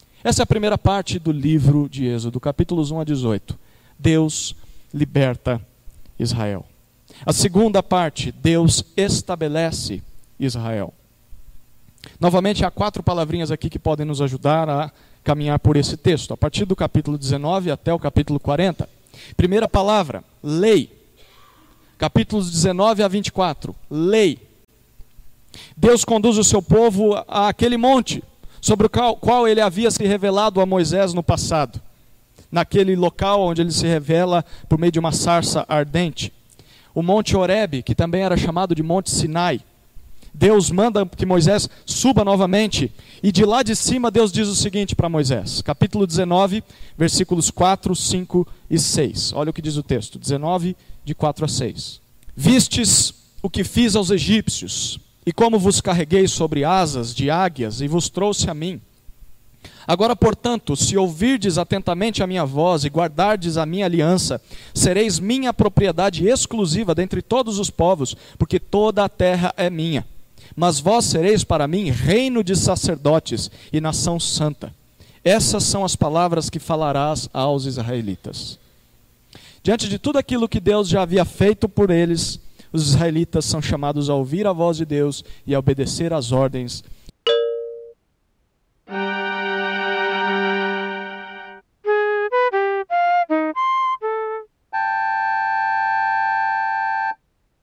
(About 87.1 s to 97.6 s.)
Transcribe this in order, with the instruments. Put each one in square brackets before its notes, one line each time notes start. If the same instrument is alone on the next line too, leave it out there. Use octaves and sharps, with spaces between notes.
[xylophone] A#4 D5
[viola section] G3 F#5 G5 A#5
[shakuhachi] G#4
B4
G4
F5
D#4
C6
A4
[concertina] G5 A5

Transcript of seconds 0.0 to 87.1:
Essa é a primeira parte do livro de Êxodo, capítulos 1 a 18. Deus liberta Israel. A segunda parte, Deus estabelece Israel. Novamente, há quatro palavrinhas aqui que podem nos ajudar a caminhar por esse texto, a partir do capítulo 19 até o capítulo 40. Primeira palavra, lei. Capítulos 19 a 24, lei. Deus conduz o seu povo àquele monte sobre o qual, ele havia se revelado a Moisés no passado, naquele local onde ele se revela por meio de uma sarça ardente. O Monte Horebe, que também era chamado de Monte Sinai. Deus manda que Moisés suba novamente, e de lá de cima Deus diz o seguinte para Moisés, capítulo 19, versículos 4, 5 e 6. Olha o que diz o texto, 19, de 4 a 6. Vistes o que fiz aos egípcios, e como vos carreguei sobre asas de águias e vos trouxe a mim. Agora, portanto, se ouvirdes atentamente a minha voz e guardardes a minha aliança, sereis minha propriedade exclusiva dentre todos os povos, porque toda a terra é minha. Mas vós sereis para mim reino de sacerdotes e nação santa. Essas são as palavras que falarás aos israelitas. Diante de tudo aquilo que Deus já havia feito por eles, os israelitas são chamados a ouvir a voz de Deus e a obedecer às ordens